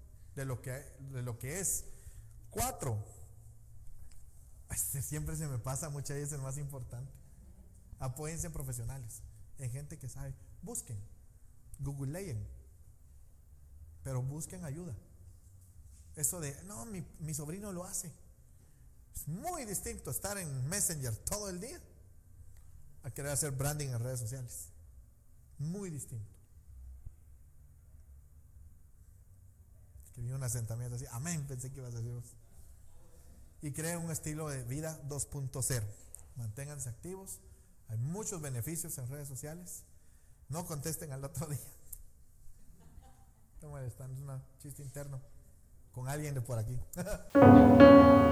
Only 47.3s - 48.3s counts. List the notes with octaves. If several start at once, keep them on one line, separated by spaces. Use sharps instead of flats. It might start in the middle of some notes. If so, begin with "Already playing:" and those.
C#4
E1 D#2 C#3 B3
C#4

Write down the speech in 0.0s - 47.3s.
de lo que, de lo que es. Cuatro, este siempre se me pasa muchas veces el más importante. Apóyense en profesionales, en gente que sabe. Busquen, googleen, pero busquen ayuda. Eso de, no, mi, mi sobrino lo hace. Es muy distinto estar en Messenger todo el día a querer hacer branding en redes sociales. Muy distinto. Que un asentamiento así, amén, pensé que ibas a decir Y creen un estilo de vida 2.0. Manténganse activos. Hay muchos beneficios en redes sociales. No contesten al otro día. Están es un chiste interno con alguien de por aquí.